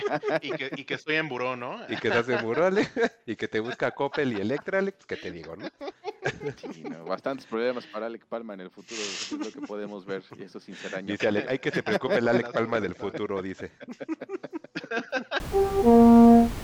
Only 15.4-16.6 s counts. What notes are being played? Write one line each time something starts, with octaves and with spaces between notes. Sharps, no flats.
G4
A#3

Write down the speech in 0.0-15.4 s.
Y que, y que estoy en buró, ¿no? Y que te hace muro, Alec, y que te busca Coppel y Electra, Alec, pues qué te digo, ¿no? Sí, no, bastantes problemas para Alec Palma en el futuro, es lo que podemos ver, y eso sin ser años. Dice Ale, hay que se preocupe el Alec Palma del futuro, dice.